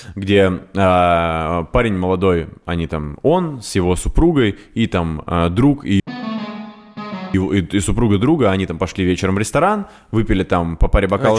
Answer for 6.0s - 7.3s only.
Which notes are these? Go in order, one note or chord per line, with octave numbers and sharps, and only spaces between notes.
B3
A3
G#3
G#3
F#3